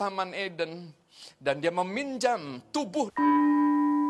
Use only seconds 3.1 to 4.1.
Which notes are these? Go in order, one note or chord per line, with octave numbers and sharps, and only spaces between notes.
D4 B5 A#6